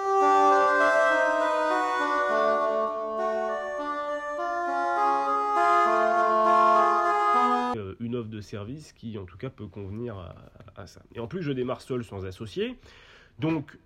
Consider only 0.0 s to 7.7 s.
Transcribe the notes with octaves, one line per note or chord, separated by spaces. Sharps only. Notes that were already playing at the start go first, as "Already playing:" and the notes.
Already playing: G4
D4
C5
E5
D#4
B4
F#4
D4
A3
A3
A3
F#4
D5
D4
D5
F4
C#4
G#4
G#4
F4
A3
A3
F4
G#4
G#4
B3